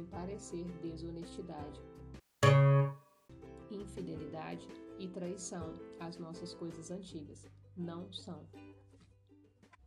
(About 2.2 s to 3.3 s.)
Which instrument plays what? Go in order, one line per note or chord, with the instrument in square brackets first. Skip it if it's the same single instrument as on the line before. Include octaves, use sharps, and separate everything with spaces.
[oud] C#3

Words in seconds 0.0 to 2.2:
parecer desonestidade,